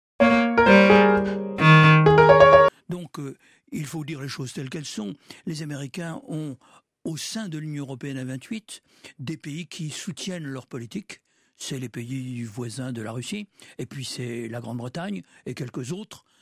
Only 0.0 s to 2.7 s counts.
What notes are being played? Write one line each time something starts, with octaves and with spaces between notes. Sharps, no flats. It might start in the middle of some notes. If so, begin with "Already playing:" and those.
A#3 C#5
A#4
G3 C5
G#4
D#3
G#4
A#4
C#5
C#5
C#5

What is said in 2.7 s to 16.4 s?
Donc euh, il faut dire les choses telles qu'elles sont. Les Américains ont au sein de l'Union européenne à 28 des pays qui soutiennent leur politique. C'est les pays voisins de la Russie et puis c'est la Grande-Bretagne et quelques autres.